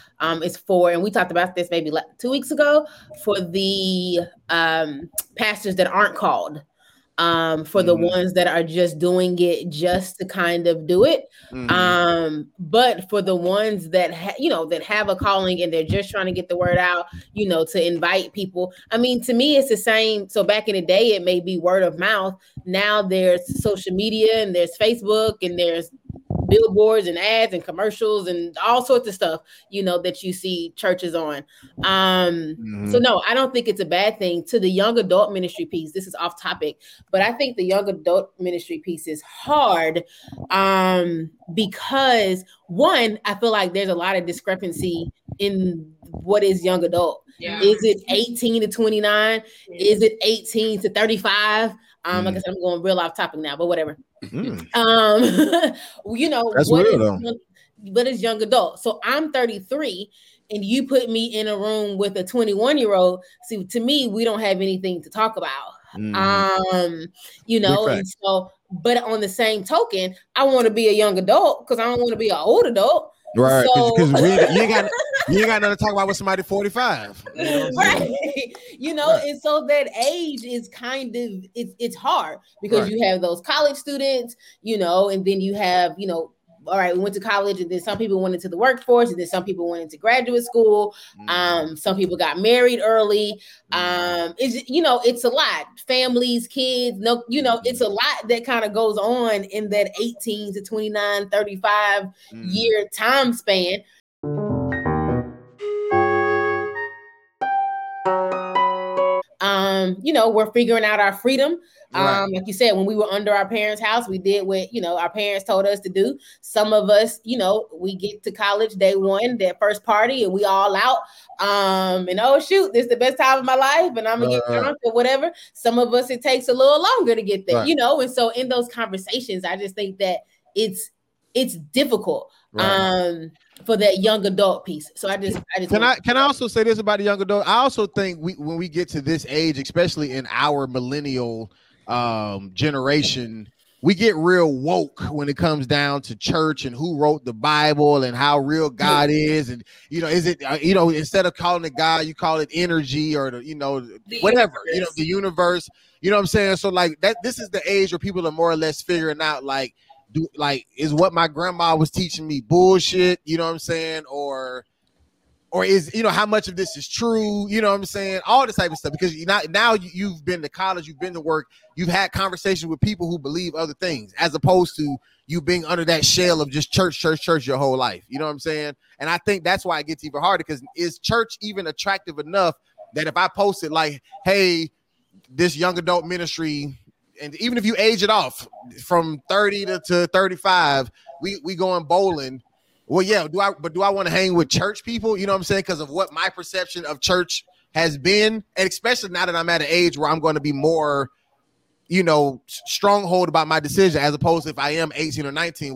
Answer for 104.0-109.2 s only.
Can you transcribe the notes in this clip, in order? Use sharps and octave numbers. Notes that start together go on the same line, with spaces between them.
D3
G#3
F1
A#6
D#2
B2
G#4
G2 F4 C#5 G5
A#5
G5
F#3
D#6
B5
C#5